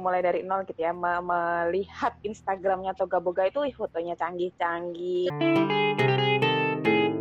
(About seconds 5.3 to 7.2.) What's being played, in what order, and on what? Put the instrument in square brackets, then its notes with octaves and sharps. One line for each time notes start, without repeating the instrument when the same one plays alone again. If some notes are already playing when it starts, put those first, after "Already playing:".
Already playing: [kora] D3
[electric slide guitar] E4
[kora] G3
[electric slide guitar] G#4
[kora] C3 [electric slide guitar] G#4
[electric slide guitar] G4
G#4
[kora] D#3 [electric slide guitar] A4
[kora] A2 [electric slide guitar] G#4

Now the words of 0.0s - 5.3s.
mulai dari nol gitu ya me melihat Instagramnya Toga Boga itu fotonya canggih-canggih